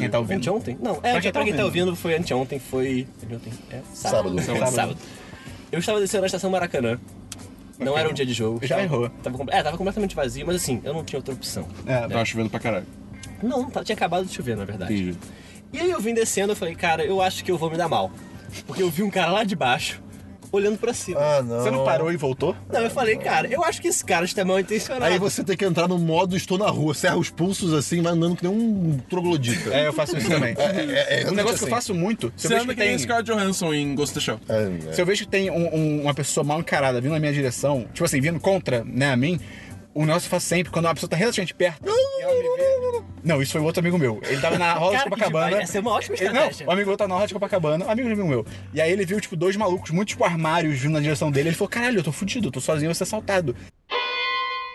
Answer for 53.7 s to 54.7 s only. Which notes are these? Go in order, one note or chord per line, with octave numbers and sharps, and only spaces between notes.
B4 C6